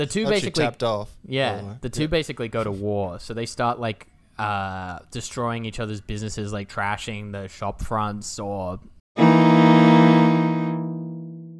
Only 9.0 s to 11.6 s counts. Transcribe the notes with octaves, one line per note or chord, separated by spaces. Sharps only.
E3 A#3 D#4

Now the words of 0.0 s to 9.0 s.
the two Hope basically tapped off. yeah, by the way. the two basically go to war. So they start like uh, destroying each other's businesses, like trashing the shop fronts or